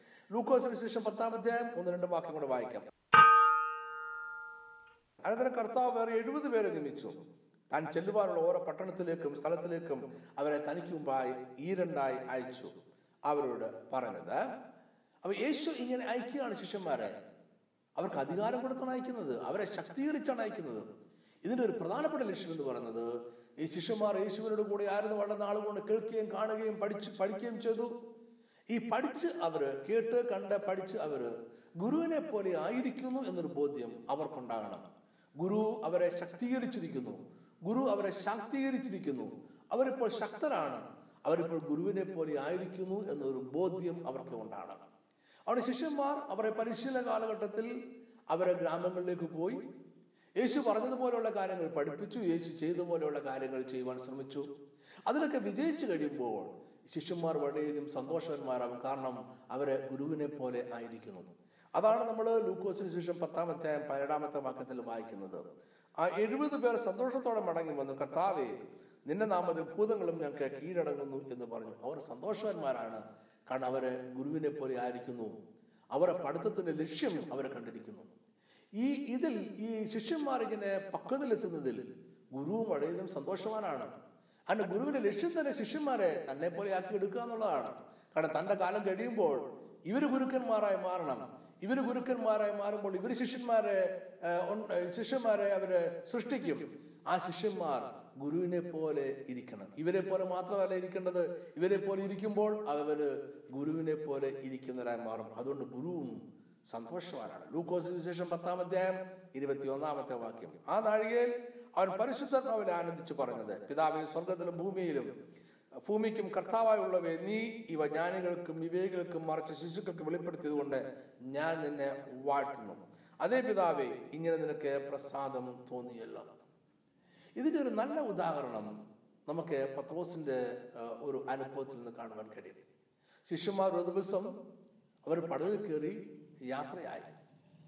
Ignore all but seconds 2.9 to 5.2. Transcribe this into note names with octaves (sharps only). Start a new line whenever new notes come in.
A#4 A5 D#6 G6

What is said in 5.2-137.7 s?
അനന്തരം കർത്താവ് വേറെ എഴുപത് പേരെ നിയമിച്ചു. താൻ ചെല്ലുവാനുള്ള ഓരോ പട്ടണത്തിലേക്കും സ്ഥലത്തിലേക്കും അവരെ തനിക്ക് മുമ്പായി ഈരണ്ടായി അയച്ചു. അവരോട് പറഞ്ഞത് അപ്പൊ യേശു ഇങ്ങനെ അയക്കുകയാണ് ശിഷ്യന്മാരെ അവർക്ക് അധികാരം കൊടുത്താണ് അയക്കുന്നത്. അവരെ ശക്തീകരിച്ചാണ് അയക്കുന്നത്. ഇതിന്റെ ഒരു പ്രധാനപ്പെട്ട ലക്ഷ്യം എന്ന് പറയുന്നത് ഈ ശിഷ്യന്മാർ യേശുവിനോട് കൂടി ആയിരുന്നു വളരെ ആളുകൊണ്ട് കേൾക്കുകയും കാണുകയും പഠിച്ച് പഠിക്കുകയും ചെയ്തു. ഈ പഠിച്ച് അവർ കേട്ട് കണ്ട് പഠിച്ച് അവർ ഗുരുവിനെ പോലെ ആയിരിക്കുന്നു എന്നൊരു ബോധ്യം അവർക്കുണ്ടാകണം. ഗുരു അവരെ ശക്തീകരിച്ചിരിക്കുന്നു. ഗുരു അവരെ ശാക്തീകരിച്ചിരിക്കുന്നു. അവരിപ്പോൾ ശക്തരാണ്. അവരിപ്പോൾ ഗുരുവിനെ പോലെ ആയിരിക്കുന്നു എന്നൊരു ബോധ്യം അവർക്ക് ഉണ്ടാകണം. അവിടെ ശിഷ്യന്മാർ അവരെ പരിശീലന കാലഘട്ടത്തിൽ അവരെ ഗ്രാമങ്ങളിലേക്ക് പോയി. യേശു പറഞ്ഞതുപോലെയുള്ള കാര്യങ്ങൾ പഠിപ്പിച്ചു. യേശു ചെയ്തതുപോലെയുള്ള കാര്യങ്ങൾ ചെയ്യുവാൻ ശ്രമിച്ചു. അതിലൊക്കെ വിജയിച്ചു കഴിയുമ്പോൾ ശിഷ്യന്മാർ വളരെയധികം സന്തോഷവന്മാരാകും കാരണം അവരെ ഗുരുവിനെ പോലെ ആയിരിക്കുന്നു. അതാണ് നമ്മൾ ലൂക്കോസിന് ശേഷം പത്താമത്തെ പതിനേഴാമത്തെ വാക്യത്തിൽ വായിക്കുന്നത്. ആ എഴുപത് പേർ സന്തോഷത്തോടെ മടങ്ങി വന്നു. കർത്താവേ നിന്റെ നാമത്തിൽ ഭൂതങ്ങളും ഞങ്ങൾക്ക് കീഴടങ്ങുന്നു എന്ന് പറഞ്ഞു. അവർ സന്തോഷവാന്മാരാണ് കാരണം അവർ ഗുരുവിനെ പോലെ ആയിരിക്കുന്നു. അവരുടെ പഠിത്തത്തിന്റെ ലക്ഷ്യം അവരെ കണ്ടിരിക്കുന്നു. ഈ ഇതിൽ ഈ ശിഷ്യന്മാർ ഇങ്ങനെ പക്വതയിലെത്തുന്നതിൽ ഗുരുവും വളരെയധികം സന്തോഷവാനാണ്. അതിന്റെ ഗുരുവിന്റെ ലക്ഷ്യം തന്നെ ശിഷ്യന്മാരെ തന്നെ പോലെ ആക്കി എടുക്കുക എന്നുള്ളതാണ്. കാരണം തന്റെ കാലം കഴിയുമ്പോൾ ഇവർ ഗുരുക്കന്മാരായി മാറണം. ഇവർ ഗുരുക്കന്മാരായി മാറുമ്പോൾ ഇവർ ശിഷ്യന്മാരെ ശിഷ്യന്മാരെ അവർ സൃഷ്ടിക്കും. ആ ശിഷ്യന്മാർ ഗുരുവിനെ പോലെ ഇരിക്കണം. ഇവരെ പോലെ മാത്രമല്ല ഇരിക്കേണ്ടത്. ഇവരെ പോലെ ഇരിക്കുമ്പോൾ അവർ ഗുരുവിനെ പോലെ ഇരിക്കുന്നവരായി മാറും. അതുകൊണ്ട് ഗുരുവും സന്തോഷവാനാണ്. ലൂക്കോസിന് ശേഷം പത്താം അധ്യായം ഇരുപത്തി ഒന്നാമത്തെ വാക്യം. ആ നാഴികയിൽ അവൻ പരിശുദ്ധാത്മാവിൽ ആനന്ദിച്ചു പറഞ്ഞത് പിതാവിന് സ്വർഗത്തിലും ഭൂമിയിലും ഭൂമിക്കും കർത്താവായുള്ളവയെ നീ ഇവ ജ്ഞാനികൾക്കും വിവേകികൾക്കും മറിച്ച് ശിശുക്കൾക്ക് വെളിപ്പെടുത്തിയത് കൊണ്ട് ഞാൻ നിന്നെ വാഴ്ത്തുന്നു. അതേ പിതാവേ ഇങ്ങനെ നിനക്ക് പ്രസാദം തോന്നിയല്ലോ. ഇതിന്റെ ഒരു നല്ല ഉദാഹരണം നമുക്ക് പത്രോസിന്റെ ഒരു അനുഭവത്തിൽ നിന്ന് കാണുവാൻ കഴിയും. ശിഷ്യന്മാർ ഒരു ദിവസം അവർ പടവിൽ കയറി യാത്രയായി.